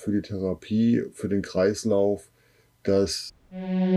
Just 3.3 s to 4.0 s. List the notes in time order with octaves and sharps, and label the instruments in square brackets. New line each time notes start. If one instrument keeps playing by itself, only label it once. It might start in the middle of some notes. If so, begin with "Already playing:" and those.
[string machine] F#3